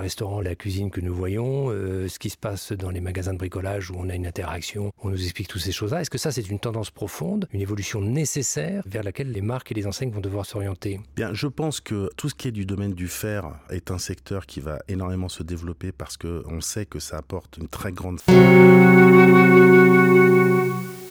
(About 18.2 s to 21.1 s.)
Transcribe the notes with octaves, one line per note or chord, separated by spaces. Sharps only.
C3 F#3 F#4